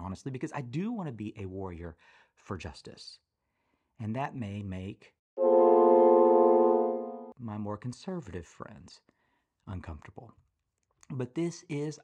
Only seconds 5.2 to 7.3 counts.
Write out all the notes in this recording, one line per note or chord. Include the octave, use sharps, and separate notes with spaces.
A#3 B3 F4 G#4 A4 C5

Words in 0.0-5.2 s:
honestly, because I do want to be a warrior for justice. And that may make